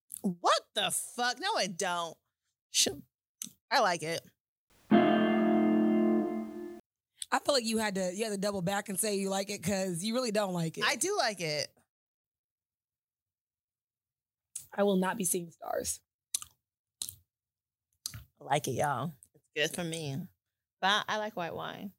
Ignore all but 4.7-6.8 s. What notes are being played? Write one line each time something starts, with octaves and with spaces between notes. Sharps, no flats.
A3 D#4 F4 E5 F5